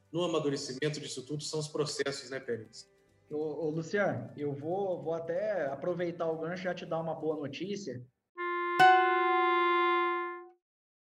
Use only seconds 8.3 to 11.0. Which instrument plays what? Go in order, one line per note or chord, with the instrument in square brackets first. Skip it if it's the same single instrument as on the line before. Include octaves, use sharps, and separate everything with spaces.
[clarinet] F4
[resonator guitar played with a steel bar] F#4 F#5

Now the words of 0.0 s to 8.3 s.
no amadurecimento disso tudo são os processos, né, Pérez? Ô, ô, Luciano, eu vou, vou até aproveitar o gancho e já te dar uma boa notícia,